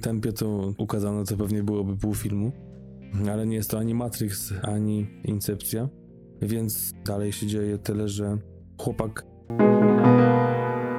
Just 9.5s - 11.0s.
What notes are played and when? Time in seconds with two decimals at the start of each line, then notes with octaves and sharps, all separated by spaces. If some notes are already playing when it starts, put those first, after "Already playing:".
Already playing: A#2
9.59 B2 G#3
9.82 G#3
9.88 B3
9.98 A#3
10.04 B2 B3
10.18 A#3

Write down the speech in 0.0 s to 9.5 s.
tempie, to ukazane to pewnie byłoby pół filmu, ale nie jest to ani Matrix, ani Incepcja, więc dalej się dzieje tyle, że chłopak,